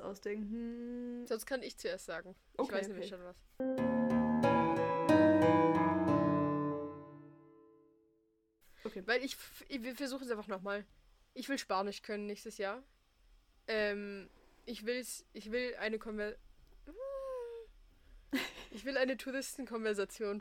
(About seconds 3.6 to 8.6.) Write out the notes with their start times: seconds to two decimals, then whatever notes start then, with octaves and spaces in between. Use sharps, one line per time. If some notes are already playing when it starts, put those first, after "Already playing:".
Already playing: C4
3.78 D#2
4.10 D#2
4.43 E3 C#4
4.76 E3
5.09 G2 D#4
5.42 E3
5.75 F#2
6.08 D3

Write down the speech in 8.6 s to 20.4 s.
Okay. Weil ich, ich wir versuchen es einfach nochmal. Ich will Spanisch können nächstes Jahr. Ähm, ich will's, ich will eine Konver Ich will eine Touristenkonversation